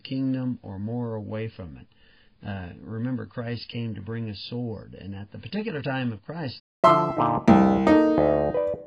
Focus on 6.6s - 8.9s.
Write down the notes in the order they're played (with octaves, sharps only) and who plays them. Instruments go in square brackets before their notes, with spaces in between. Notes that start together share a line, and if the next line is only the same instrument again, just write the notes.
[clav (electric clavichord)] D3 F3 [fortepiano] E5 C6 E6
[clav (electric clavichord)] A#2 D3 D#4
[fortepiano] C2 [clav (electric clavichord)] F2 D4 G4
[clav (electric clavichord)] A#3 A4 [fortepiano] D#4
[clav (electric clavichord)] D2 E5
B4 D5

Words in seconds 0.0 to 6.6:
kingdom or more away from it. Uh, remember, Christ came to bring a sword, and at the particular time of Christ,